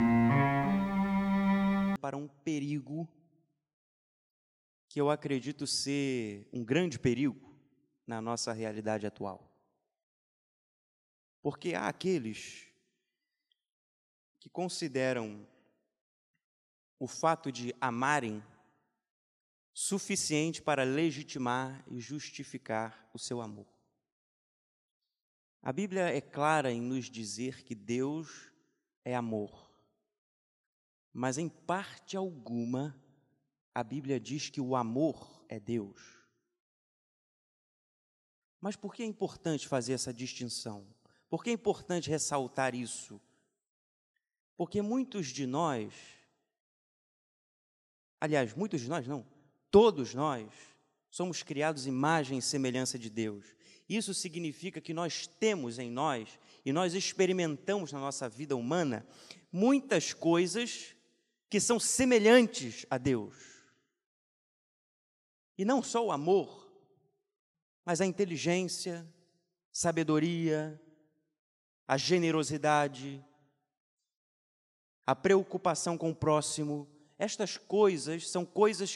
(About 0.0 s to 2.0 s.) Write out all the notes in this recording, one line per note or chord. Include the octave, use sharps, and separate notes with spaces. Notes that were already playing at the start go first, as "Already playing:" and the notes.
Already playing: A#2
C#3
G3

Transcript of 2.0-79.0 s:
para um perigo que eu acredito ser um grande perigo na nossa realidade atual. Porque há aqueles que consideram o fato de amarem suficiente para legitimar e justificar o seu amor. A Bíblia é clara em nos dizer que Deus é amor, mas em parte alguma a Bíblia diz que o amor é Deus. Mas por que é importante fazer essa distinção? Por que é importante ressaltar isso? Porque muitos de nós, aliás, muitos de nós não, todos nós, somos criados imagem e semelhança de Deus. Isso significa que nós temos em nós e nós experimentamos na nossa vida humana muitas coisas que são semelhantes a Deus. E não só o amor, mas a inteligência, sabedoria, a generosidade, a preocupação com o próximo, estas coisas são coisas